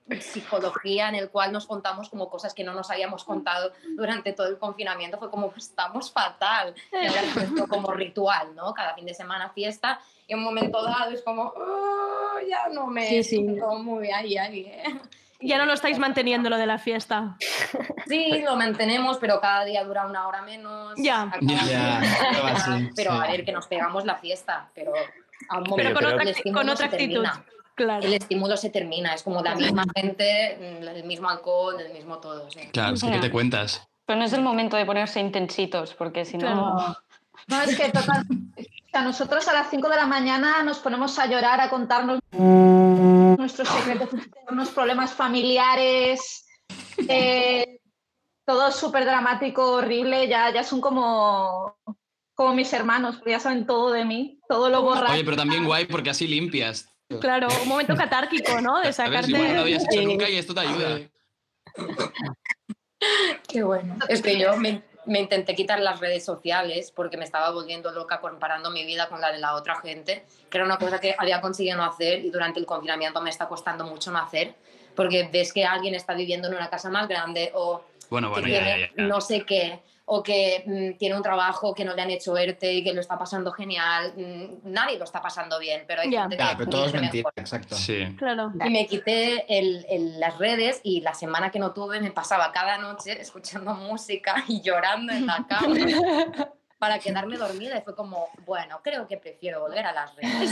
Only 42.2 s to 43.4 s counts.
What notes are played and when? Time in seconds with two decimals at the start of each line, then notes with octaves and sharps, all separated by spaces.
42.37 F#3
43.01 F#3